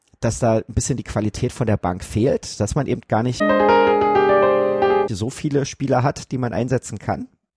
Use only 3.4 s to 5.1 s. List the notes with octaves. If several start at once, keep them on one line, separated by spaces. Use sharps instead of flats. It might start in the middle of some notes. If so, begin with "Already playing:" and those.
Already playing: G#3 D4 D#5
C5
G#4
A#4
G#4
G#4
G4
D5
C5
G4
G#4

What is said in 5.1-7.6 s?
so viele Spieler hat, die man einsetzen kann?